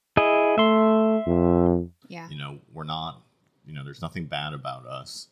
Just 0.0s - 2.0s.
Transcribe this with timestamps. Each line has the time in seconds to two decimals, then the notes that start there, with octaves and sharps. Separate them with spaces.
0.17 E4 G#4 D#5
0.58 A3 E5 C6
1.27 F2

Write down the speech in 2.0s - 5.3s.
Yeah. You know, we're not. You know, there's nothing bad about us.